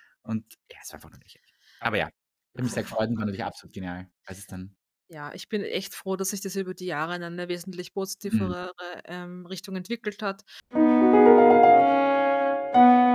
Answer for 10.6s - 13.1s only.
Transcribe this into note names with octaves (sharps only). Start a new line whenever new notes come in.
B3 D#4
F#4
G#4
A#4
F5
F5
F5
C#4
B3 F#5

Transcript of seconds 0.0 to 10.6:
Und ja, es war einfach nur lächerlich. Aber ja, hat mich sehr gefreut und war natürlich absolut genial, als es dann Ja, ich bin echt froh, dass sich das über die Jahre in eine wesentlich Mhm. positivere, ähm, Richtung entwickelt hat.